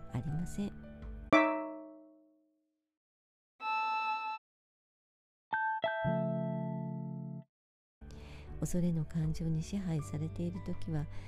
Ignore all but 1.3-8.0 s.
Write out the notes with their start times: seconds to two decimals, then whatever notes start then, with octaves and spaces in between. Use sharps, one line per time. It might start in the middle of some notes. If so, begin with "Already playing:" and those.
1.33 D#4 C#5 E5 D6
3.62 A5 E6
5.53 A5 G6
5.84 E5 A5 G6
6.04 C#3 F3 A3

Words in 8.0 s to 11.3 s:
恐れの感情に支配されている時は